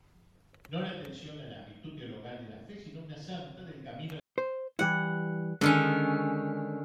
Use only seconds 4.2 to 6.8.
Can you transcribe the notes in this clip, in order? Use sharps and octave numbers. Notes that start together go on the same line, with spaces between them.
C5
E3 G3 E4 F#5
D3 D#3 G#3 C#4 D4